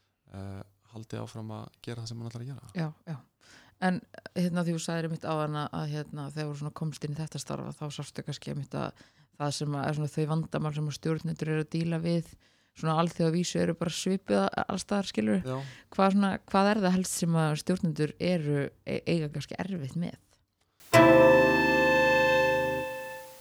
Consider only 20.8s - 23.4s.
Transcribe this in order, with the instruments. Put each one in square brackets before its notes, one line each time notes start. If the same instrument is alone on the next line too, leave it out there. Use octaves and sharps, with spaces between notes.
[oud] D#2 C3 E4 [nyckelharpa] C5 A5